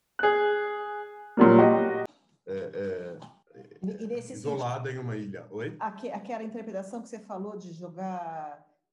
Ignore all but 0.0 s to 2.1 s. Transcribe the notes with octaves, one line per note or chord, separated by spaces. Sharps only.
G#4 F#6
A#2 F#3 G3 A#3
F#4 G4 D#5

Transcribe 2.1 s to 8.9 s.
é, isolada em uma ilha. Oi? Aquela interpretação que você falou de jogar,